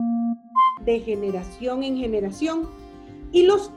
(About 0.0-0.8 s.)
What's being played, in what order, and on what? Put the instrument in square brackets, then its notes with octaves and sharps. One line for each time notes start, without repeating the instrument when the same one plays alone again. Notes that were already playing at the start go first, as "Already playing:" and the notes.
Already playing: [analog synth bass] A#3
[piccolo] C6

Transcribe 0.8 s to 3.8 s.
de generación en generación y los